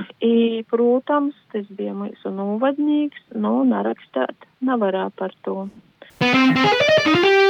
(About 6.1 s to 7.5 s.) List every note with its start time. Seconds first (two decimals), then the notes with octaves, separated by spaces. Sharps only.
6.21 B3
6.33 C4
6.56 C4
6.64 G#4
6.73 B4
6.81 D5
6.89 D#5
6.98 D5
7.06 D#4
7.15 F4
7.23 G4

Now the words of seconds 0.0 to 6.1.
i, protams, tas bija mūsu novadnieks, nu, nerakstāt nevarā par to.